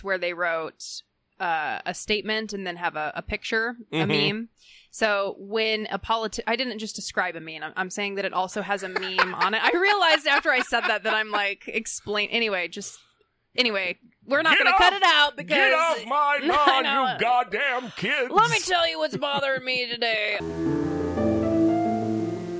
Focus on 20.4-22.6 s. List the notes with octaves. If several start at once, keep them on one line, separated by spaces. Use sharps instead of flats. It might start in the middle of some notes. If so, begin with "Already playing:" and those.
Already playing: E2
E3
D3
F2
F2
A2 D5
A2
E5
E3
E3 F5
A2
A2
F3
F3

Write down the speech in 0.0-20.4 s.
where they wrote uh, a statement and then have a, a picture, a meme. So when a politi- I didn't just describe a meme. I'm, I'm saying that it also has a meme on it. I realized after I said that that I'm like explain. Anyway, just anyway, we're not going to cut it out because Get off my lawn, you goddamn kids! Let me tell you what's bothering me today.